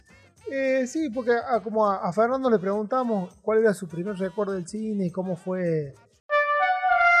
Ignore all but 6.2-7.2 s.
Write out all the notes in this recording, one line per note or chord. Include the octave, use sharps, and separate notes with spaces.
D5
F#5
F5